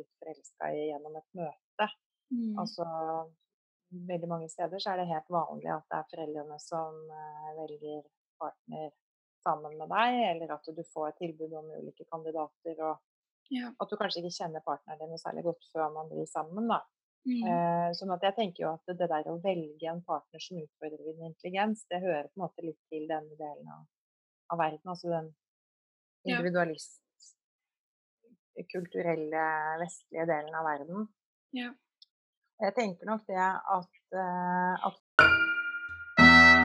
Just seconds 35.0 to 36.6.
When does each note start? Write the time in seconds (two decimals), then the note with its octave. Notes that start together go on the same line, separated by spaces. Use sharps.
35.19 F6 D7
36.18 E2 E5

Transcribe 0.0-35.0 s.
blitt forelska i gjennom et møte. Mm. Altså veldig mange steder så er det helt vanlig at det er foreldrene som eh, velger partner sammen med deg, eller at du får tilbud om ulike kandidater, og ja. at du kanskje ikke kjenner partneren din noe særlig godt før man blir sammen, da. Mm. Eh, sånn at jeg tenker jo at det der å velge en partner som utfordrer din intelligens, det hører på en måte litt til denne delen av, av verden, altså den Ja. individualist, kulturelle, vestlige delen av verden. Ja. Jeg tenker nok det at, eh, at